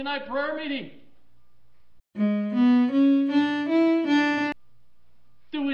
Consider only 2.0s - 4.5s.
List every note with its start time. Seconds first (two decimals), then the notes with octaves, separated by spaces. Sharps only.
2.16 G#3
2.54 B3
2.92 C#4
3.31 D4
3.69 E4
4.07 D4